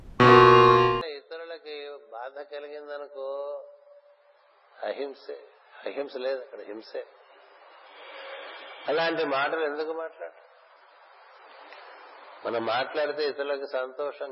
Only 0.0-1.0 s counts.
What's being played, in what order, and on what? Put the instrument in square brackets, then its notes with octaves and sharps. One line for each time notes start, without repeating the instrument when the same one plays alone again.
[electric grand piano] B2 [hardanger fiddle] A#3 F4 [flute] C#6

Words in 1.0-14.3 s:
ఇతరులకి బాధ కలిగిందనుకో అహింసే. అహింస లేదు అక్కడ హింసే. అలాంటి మాటలు ఎందుకు మాట్లాడు మనం మాట్లాడితే ఇతరులకు సంతోషం